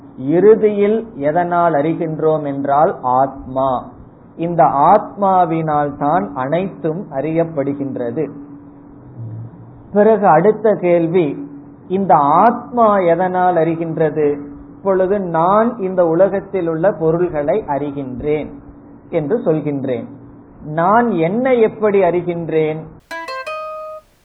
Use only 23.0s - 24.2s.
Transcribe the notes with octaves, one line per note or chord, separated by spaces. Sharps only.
E4
C5
D#5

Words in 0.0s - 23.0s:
இறுதியில் எதனால் அறிகின்றோம் என்றால் ஆத்மா. இந்த ஆத்மாவினால் தான் அனைத்தும் அறியப்படுகின்றது. பிறகு அடுத்த கேள்வி இந்த ஆத்மா எதனால் அறிகின்றது? இப்பொழுது நான் இந்த உலகத்தில் உள்ள பொருள்களை அறிகின்றேன் என்று சொல்கின்றேன். நான் என்ன எப்படி அறிகின்றேன்